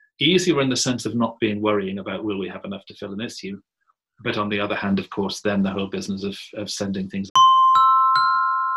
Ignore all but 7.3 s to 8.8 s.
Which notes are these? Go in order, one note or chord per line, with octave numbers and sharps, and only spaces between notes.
C6
E6
F6